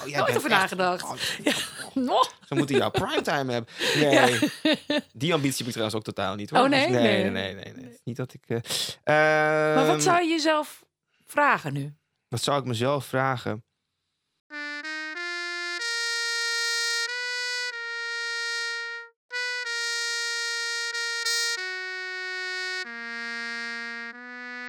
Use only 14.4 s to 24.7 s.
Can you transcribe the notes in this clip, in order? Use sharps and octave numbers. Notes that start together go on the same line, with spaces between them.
D4
D#4
F4
A#4
B4
A#4
B4
A#4
A#4
A#4
F#4
A#3
B3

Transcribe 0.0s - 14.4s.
Zo, Nooit over nagedacht. Oh, Oh. Ze moeten jou primetime hebben. Nee, die ambitie heb ik trouwens ook totaal niet. Hoor. Oh, nee? Dus nee, Nee. nee, nee. Niet dat ik... eh, Maar ehm, wat zou je jezelf vragen nu? Wat zou ik mezelf vragen?